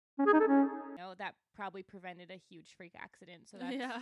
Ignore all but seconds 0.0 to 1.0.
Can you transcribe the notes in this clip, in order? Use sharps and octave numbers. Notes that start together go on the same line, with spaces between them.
C#4
G#4
D#4
A4
C#4